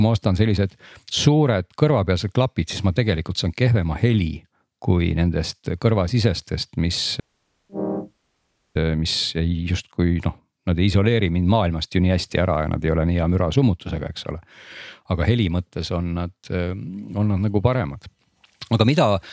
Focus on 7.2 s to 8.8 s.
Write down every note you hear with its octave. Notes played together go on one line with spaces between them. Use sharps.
A#1 G#2 D#3 G3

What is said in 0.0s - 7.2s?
ma ostan sellised suured kõrvapealsed klapid, siis ma tegelikult saan kehvema heli kui nendest kõrvasisestest, mis,